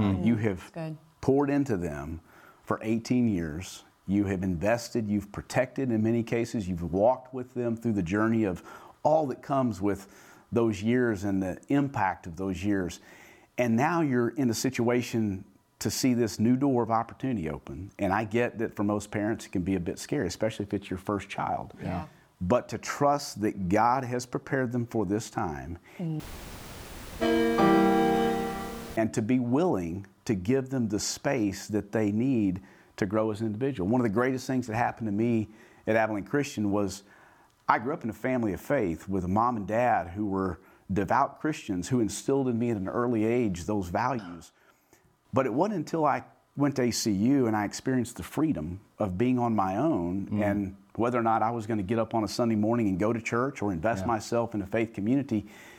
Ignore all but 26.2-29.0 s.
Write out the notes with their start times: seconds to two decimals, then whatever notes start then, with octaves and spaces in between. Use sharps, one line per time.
27.21 A#3 E4
27.58 E3 G3 D6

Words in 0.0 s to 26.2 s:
Uh, you have poured into them for 18 years. You have invested, you've protected in many cases, you've walked with them through the journey of all that comes with those years and the impact of those years. And now you're in a situation to see this new door of opportunity open. And I get that for most parents it can be a bit scary, especially if it's your first child. Yeah. But to trust that God has prepared them for this time mm.